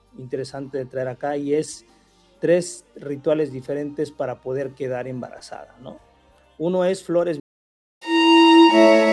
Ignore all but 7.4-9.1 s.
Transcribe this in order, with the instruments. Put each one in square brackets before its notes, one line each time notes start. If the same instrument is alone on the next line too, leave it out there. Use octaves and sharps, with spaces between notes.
[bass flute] E4 [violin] A#5
[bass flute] A3 [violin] C#5 E5